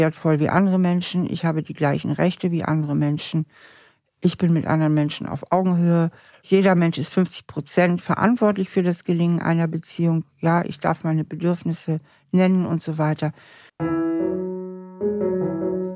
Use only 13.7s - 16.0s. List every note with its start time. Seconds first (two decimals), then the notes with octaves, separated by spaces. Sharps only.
13.80 E3
14.20 F#3
15.01 G#3
15.21 F#3
15.41 E3
15.61 F#3